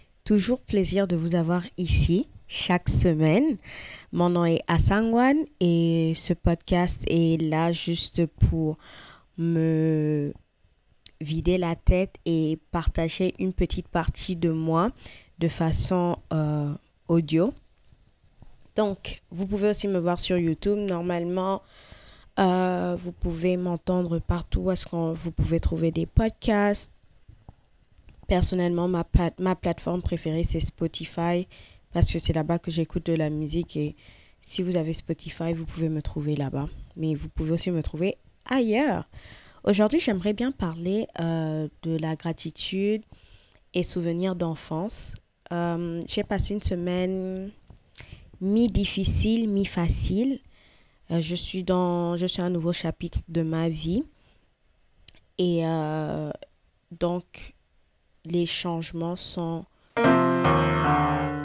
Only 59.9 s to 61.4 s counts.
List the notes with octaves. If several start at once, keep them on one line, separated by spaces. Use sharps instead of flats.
A#3
C3 F3 C4
D#2
D3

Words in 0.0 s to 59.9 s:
toujours plaisir de vous avoir ici chaque semaine. Mon nom est Assangwan et ce podcast est là juste pour me vider la tête et partager une petite partie de moi de façon euh, audio. Donc, vous pouvez aussi me voir sur YouTube. Normalement, euh, vous pouvez m'entendre partout. Est-ce que vous pouvez trouver des podcasts? Personnellement, ma, ma plateforme préférée, c'est Spotify parce que c'est là-bas que j'écoute de la musique et si vous avez Spotify, vous pouvez me trouver là-bas. Mais vous pouvez aussi me trouver ailleurs. Aujourd'hui, j'aimerais bien parler euh, de la gratitude et souvenirs d'enfance. Euh, j'ai passé une semaine mi-difficile, mi-facile. Euh, je suis dans, un nouveau chapitre de ma vie. Et donc, les changements sont